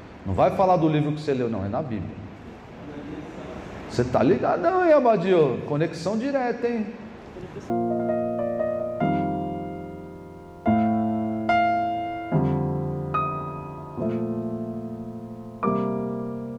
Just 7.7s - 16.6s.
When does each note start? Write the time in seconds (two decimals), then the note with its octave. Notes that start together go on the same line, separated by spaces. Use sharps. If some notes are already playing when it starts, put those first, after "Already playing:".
Already playing: A#2 F3 A#3 F5
7.90 D#5
7.99 F5
8.09 D#5
8.39 D5
8.59 D#5
8.80 D#5
9.00 F2 D#3 G3 F5
10.66 A2 A3 F5
11.49 F5
12.32 F2 D3 G3
13.14 D#6
13.97 A#2 F3 A3
15.63 C3 G3 A#3 D6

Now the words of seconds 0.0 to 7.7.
Não vai falar do livro que você leu, não, é na Bíblia. Você tá ligado, não, hein, Abadio? Conexão direta, hein?